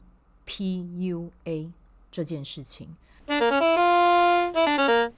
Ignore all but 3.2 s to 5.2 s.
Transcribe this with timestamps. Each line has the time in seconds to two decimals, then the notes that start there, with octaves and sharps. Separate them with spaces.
3.30 D4
3.40 A#3
3.51 C#4
3.61 E4
3.77 F4
4.56 E4
4.67 D4
4.78 C#4
4.88 A#3